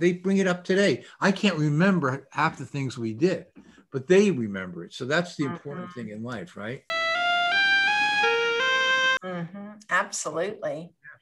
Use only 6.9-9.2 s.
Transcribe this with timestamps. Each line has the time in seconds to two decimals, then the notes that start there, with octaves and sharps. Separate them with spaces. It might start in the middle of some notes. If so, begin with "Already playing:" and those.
Already playing: E5
7.14 F5
7.51 G5
7.87 G#5
8.23 A#4
8.60 C5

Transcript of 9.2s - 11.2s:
Mm-hmm. Absolutely.